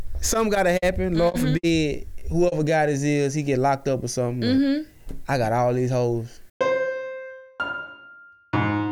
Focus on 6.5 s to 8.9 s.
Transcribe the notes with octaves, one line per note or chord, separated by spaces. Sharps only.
C5
F6
G#2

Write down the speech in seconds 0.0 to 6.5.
something got to happen. Lord Mm-hmm. forbid, whoever guy this is, he get locked up or something. Mm-hmm. I got all these hoes.